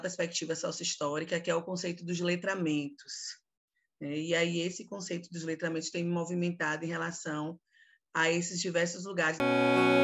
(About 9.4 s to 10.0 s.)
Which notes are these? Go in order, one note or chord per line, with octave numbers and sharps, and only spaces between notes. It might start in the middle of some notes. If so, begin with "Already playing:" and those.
Already playing: B2 C#4
F#3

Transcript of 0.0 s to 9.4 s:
perspectiva sócio-histórica, que é o conceito dos letramentos. Né? E aí esse conceito dos letramentos tem me movimentado em relação a esses diversos lugares